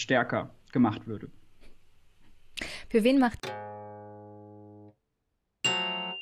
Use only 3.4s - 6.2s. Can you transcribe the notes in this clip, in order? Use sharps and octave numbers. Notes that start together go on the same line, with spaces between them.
D#2 G#2
F3 F#3 A3 F7